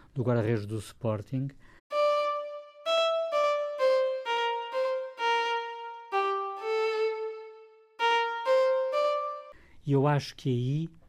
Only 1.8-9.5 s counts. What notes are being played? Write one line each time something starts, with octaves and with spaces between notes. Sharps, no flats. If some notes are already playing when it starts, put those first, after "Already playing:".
D5
E5
D5
C5
A#4
C5
A#4
G4
A4
A#4
C5
D5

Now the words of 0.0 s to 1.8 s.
do guarda-redes do Sporting,